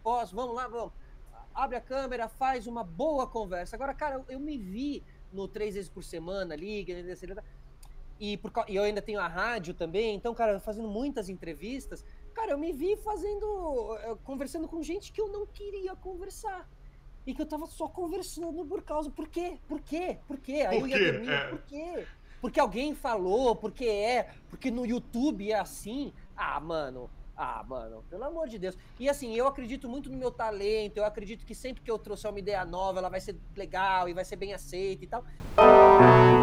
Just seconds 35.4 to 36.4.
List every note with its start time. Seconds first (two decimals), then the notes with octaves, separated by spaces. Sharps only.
35.58 G3 A3 B3 A4 D#5 A#5
35.99 B2 F#3 E5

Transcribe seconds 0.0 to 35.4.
Posso? Vamos lá, vamos. Abre a câmera, faz uma boa conversa. Agora, cara, eu, me vi no três vezes por semana, liga, e, por, e eu ainda tenho a rádio também, então, cara, fazendo muitas entrevistas, cara, eu me vi fazendo, eh, conversando com gente que eu não queria conversar. E que eu tava só conversando por causa. Por quê? Por quê? Por quê? Aí por eu ia dormir, é. por quê? Porque alguém falou, porque é, porque no YouTube é assim. Ah, mano, ah, mano, pelo amor de Deus. E assim, eu acredito muito no meu talento, eu acredito que sempre que eu trouxer uma ideia nova, ela vai ser legal e vai ser bem aceita e tal.